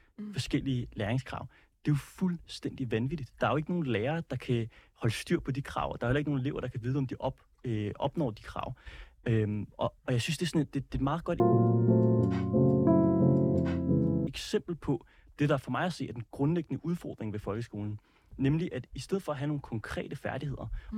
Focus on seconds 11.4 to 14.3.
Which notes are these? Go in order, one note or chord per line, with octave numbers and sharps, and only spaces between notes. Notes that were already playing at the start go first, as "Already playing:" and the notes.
Already playing: A#2 F#3 A3 C4 F4 A#4
A#2
F#3 A3 C4
F#2
C#3 F#3 A3 C4
F#2 E4
C#3 F#3 A3 C4
F2
C#3 E3 G#3